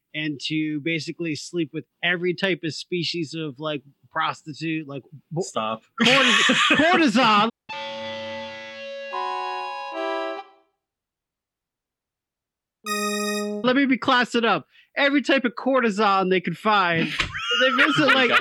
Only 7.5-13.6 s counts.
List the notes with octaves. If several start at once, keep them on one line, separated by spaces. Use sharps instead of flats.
C#5 A5
F#4 G#5 B5 C6
E4 G4
G#3 D#6 A#6 D#7